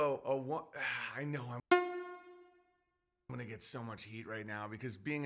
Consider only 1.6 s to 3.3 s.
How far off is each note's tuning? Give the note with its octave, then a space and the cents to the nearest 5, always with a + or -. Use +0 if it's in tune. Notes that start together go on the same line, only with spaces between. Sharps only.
F4 +40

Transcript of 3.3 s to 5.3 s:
gonna get so much heat right now because being